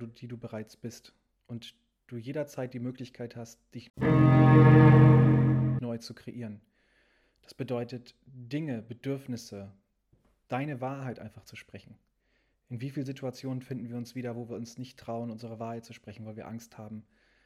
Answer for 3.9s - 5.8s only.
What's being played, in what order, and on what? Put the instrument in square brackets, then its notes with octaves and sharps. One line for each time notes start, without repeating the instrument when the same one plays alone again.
[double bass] F1 [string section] D#3